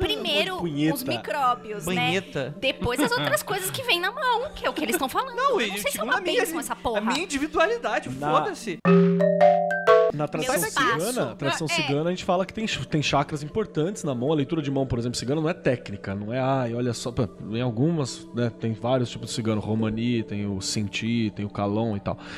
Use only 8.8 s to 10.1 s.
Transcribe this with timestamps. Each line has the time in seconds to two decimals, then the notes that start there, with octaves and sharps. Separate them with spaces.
8.85 F3 G4
9.20 D5 D#5
9.41 D5 F5 F#5
9.71 G6
9.87 A4 B4 E5 C#6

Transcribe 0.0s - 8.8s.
Primeiro, os micróbios, Banheta. né? Depois as outras coisas que vêm na mão, que é o que eles estão falando. Não, eu não sei se é segundo uma minha, bênção essa porra. a minha individualidade, foda-se.